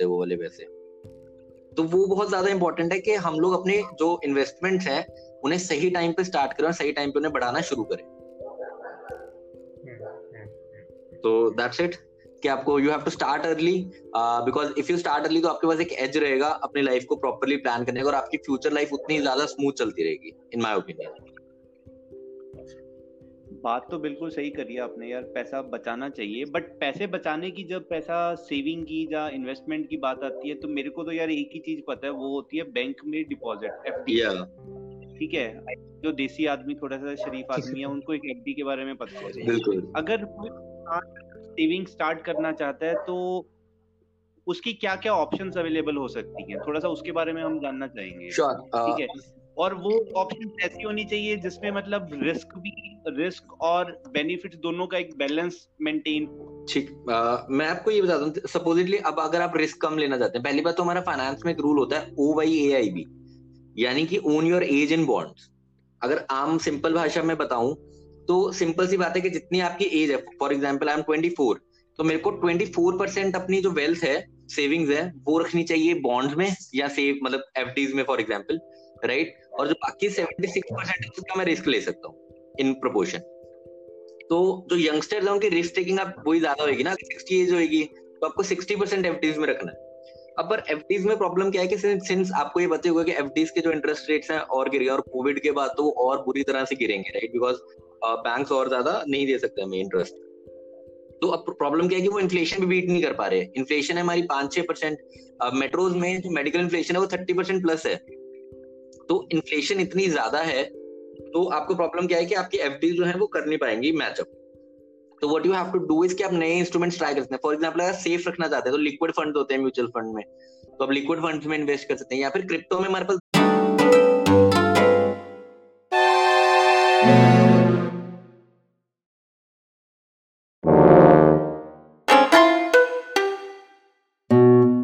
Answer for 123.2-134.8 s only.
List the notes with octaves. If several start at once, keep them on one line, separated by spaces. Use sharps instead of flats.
G3 A3 D4 D#4 F#4 A4
B3 C#4 D4 B4
E5 G5
G2
F4 A4
G#3 C4 B4 C#5 F5
F#4 C5 D#5 G5 A5 C6
B2 F3 A3 B3 C#5
D#2 D3 F3 F#3
D3 G#3 C4 C#4
E4 F4 A5 C6
B4
G4
B2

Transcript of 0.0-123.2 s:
वो वाले पैसे। तो वो बहुत ज़्यादा इंपॉर्टेंट है कि हम लोग अपने जो इन्वेस्टमेंट है, उन्हें सही टाइम पे स्टार्ट करें और सही टाइम पे उन्हें बढ़ाना शुरू करें। तो दैट्स इट कि आपको you have to start early because if you start early तो आपके पास एक एज रहेगा अपनी लाइफ को प्रॉपरली प्लान करने का और आपकी फ्यूचर लाइफ उतनी ज़्यादा स्मूथ चलती रहेगी इन माई ओपिनियन बात तो बिल्कुल सही करी आपने यार पैसा बचाना चाहिए। बट पैसे बचाने की जब पैसा सेविंग की या इन्वेस्टमेंट की बात आती है तो मेरे को तो यार एक ही चीज़ पता है वो होती है बैंक में डिपॉजिट एफ़ ठीक है? जो देसी आदमी थोड़ा सा शरीफ आदमी है उनको एक एफ़ के बारे में पता है। अगर सेविंग स्टार्ट करना चाहता है तो उसकी क्या क्या ऑप्शन अवेलेबल हो सकती हैं? थोड़ा सा उसके बारे में हम जानना चाहेंगे। ठीक है? और वो ऑप्शन ऐसी होनी चाहिए जिसमें मतलब रिस्क भी रिस्क और बेनिफिट दोनों का एक बैलेंस मेंटेन ठीक मैं आपको ये बता दूँ सपोजिटली अब अगर आप रिस्क कम लेना चाहते हैं, पहली बात तो हमारा फाइनेंस में एक रूल होता है ओ वाई ए आई बी यानी कि own your age in bonds अगर आम सिंपल भाषा में बताऊँ तो सिंपल सी बात है कि जितनी आपकी एज है for example I am twenty four तो मेरे को ट्वेंटी फोर परसेंट अपनी जो वेल्थ है सेविंग्स है, वो रखनी चाहिए बॉन्ड्स में या सेव मतलब एफ़ में फॉर एग्ज़ाम्पल राइट और जो बाकी सेवेंटी सिक्स परसेंट उसका मैं रिस्क ले सकता हूँ इन प्रोपोर्शन तो जो यंगस्टर्स है, उनकी रिस्क टेकिंग आप वही ज़्यादा होगी ना सिक्सटी एज होगी तो आपको सिक्सटी परसेंट एफ़ में रखना है। अब पर एफडीज में प्रॉब्लम क्या है कि सिंस आपको ये पता होगा कि एफडीज के जो इंटरेस्ट रेट्स हैं और गिर और कोविड के बाद तो और बुरी तरह से गिरेंगे राइट बिकॉज़ बैंक्स और ज़्यादा नहीं दे सकते हमें इंटरेस्ट तो अब प्रॉब्लम क्या है कि वो इन्फ्लेशन भी बीट नहीं कर पा रहे। इन्फ्लेशन है हमारी पाँच छह परसेंट मेट्रोज में जो मेडिकल इन्फ्लेशन है वो थर्टी परसेंट प्लस है। तो इन्फ्लेशन इतनी ज़्यादा है तो आपको प्रॉब्लम क्या है कि आपकी एफडी जो है वो कर नहीं पाएँगी मैचअप तो what you have to do is कि आप नए इंस्ट्रूमेंट्स ट्राई कर सकते हैं। फॉर एग्ज़ाम्पल अगर सेफ़ रखना चाहते हैं तो लिक्विड फंड होते हैं म्यूचुअल फंड में। तो आप लिक्विड फंड में इन्वेस्ट कर सकते हैं। या फिर क्रिप्टो में हमारे पास